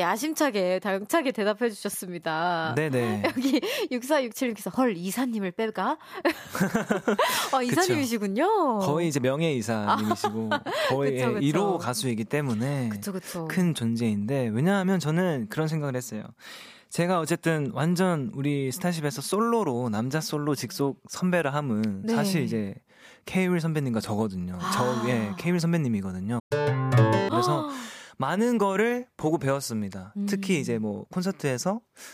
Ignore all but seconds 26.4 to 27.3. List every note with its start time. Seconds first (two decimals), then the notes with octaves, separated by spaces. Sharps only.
26.52 D3
26.67 C3
26.92 B2
26.97 A2
27.12 G3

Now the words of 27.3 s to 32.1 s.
그래서 많은 거를 보고 배웠습니다. 음. 특히 이제 뭐 콘서트에서